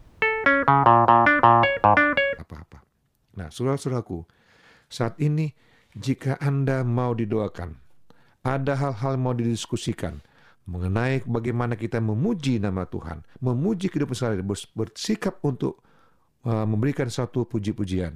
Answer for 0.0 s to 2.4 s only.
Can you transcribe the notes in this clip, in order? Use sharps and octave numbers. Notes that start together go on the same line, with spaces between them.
A4
C#4
C#3
A#2
A#2
D4
A#2
C#5
G#2
D4
C#5